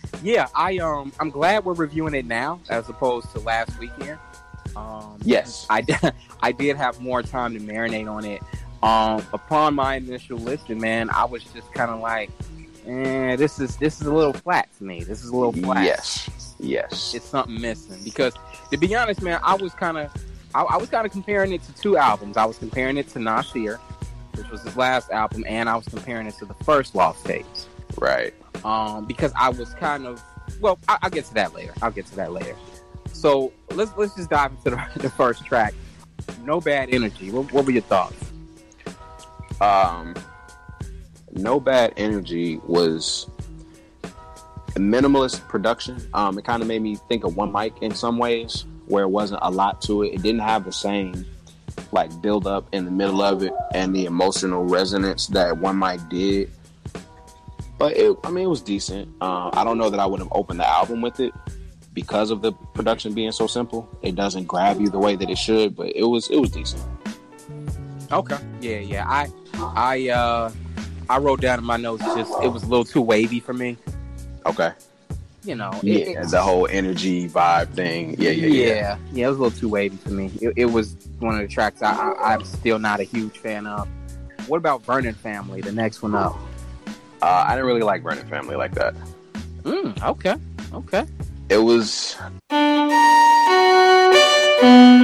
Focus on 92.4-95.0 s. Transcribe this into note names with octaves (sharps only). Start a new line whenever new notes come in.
D4
A#5
F#4
D5
B3